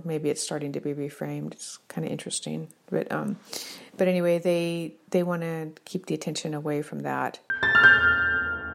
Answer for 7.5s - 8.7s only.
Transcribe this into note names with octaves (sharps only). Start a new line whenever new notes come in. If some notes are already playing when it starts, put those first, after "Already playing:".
Already playing: G6
A6
F6
G6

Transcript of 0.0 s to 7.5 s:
Maybe it's starting to be reframed. It's kind of interesting. But um, but anyway, they they want to keep the attention away from that.